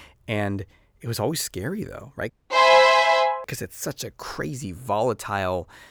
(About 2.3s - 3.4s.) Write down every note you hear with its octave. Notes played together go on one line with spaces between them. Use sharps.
C5 E5 G#5 B5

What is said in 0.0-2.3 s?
And it was always scary though, right?